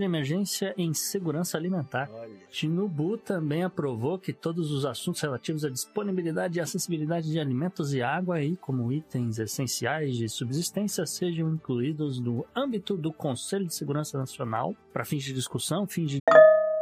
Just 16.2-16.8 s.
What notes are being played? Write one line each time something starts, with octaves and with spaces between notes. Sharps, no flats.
D#5 E5 D#6